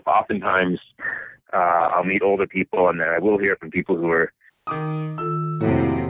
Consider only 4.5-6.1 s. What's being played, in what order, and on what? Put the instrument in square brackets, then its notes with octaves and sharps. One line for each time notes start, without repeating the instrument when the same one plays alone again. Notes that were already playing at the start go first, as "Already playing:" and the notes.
[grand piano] D#3 D6 D#6
[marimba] D#3 F4 A4 [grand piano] E6
[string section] F2 C3 [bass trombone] A2 [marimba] A3 A#3 [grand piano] F#4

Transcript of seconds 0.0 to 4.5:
Oftentimes, uh, I'll meet older people, and then I will hear from people who are